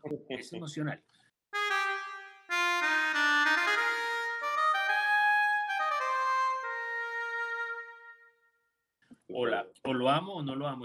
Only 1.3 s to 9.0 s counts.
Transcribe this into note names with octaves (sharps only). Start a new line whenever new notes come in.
G#4
G4
F4
D#4
D4
D#4
F4
G#4
A#4
D5
D#5
G5
G#5
G5
D#5
D5
C5
A#4